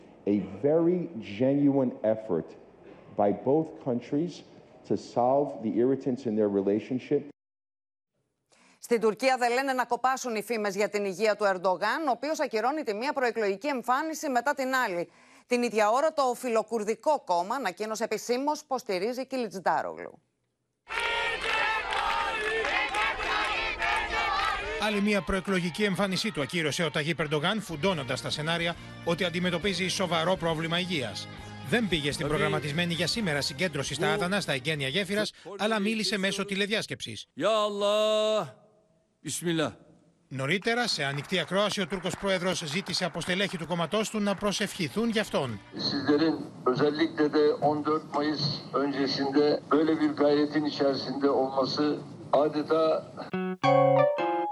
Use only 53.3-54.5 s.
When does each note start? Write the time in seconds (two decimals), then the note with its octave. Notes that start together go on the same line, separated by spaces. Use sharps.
53.33 F#3
53.64 C#3 C5 C#5 F#5 G5 C#6
53.96 D5 A#5
54.18 E4 F4 C5 G#5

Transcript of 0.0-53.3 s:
a very genuine effort by both countries to solve the irritants in their relationship. Στην Τουρκία δεν λένε να κοπάσουν οι φήμες για την υγεία του Ερντογάν, ο οποίος ακυρώνει τη μία προεκλογική εμφάνιση μετά την άλλη. Την ίδια ώρα, το φιλοκουρδικό κόμμα ανακοίνωσε επισήμως πως στηρίζει Κιλιτζντάρογλου. Άλλη μια προεκλογική εμφάνισή του ακύρωσε ο Ταγί Περντογάν, φουντώνοντας τα σενάρια ότι αντιμετωπίζει σοβαρό πρόβλημα υγείας. Δεν πήγε στην προγραμματισμένη για σήμερα συγκέντρωση στα Άτανα, στα εγγένεια γέφυρας, αλλά μίλησε μέσω τηλεδιάσκεψης. Νωρίτερα, σε ανοιχτή ακρόαση, ο Τούρκος Πρόεδρος ζήτησε από στελέχη του κόμματός του να προσευχηθούν για αυτόν. Sizlerin özellikle de 14 Mayıs öncesinde böyle bir gayretin içerisinde olması adeta